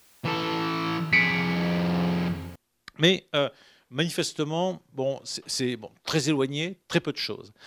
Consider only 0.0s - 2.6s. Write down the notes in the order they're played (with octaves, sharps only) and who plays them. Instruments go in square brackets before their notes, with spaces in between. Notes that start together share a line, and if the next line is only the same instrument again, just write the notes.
[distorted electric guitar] E3 A4
[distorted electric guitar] F2 G#4 [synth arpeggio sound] B6 C#7 D7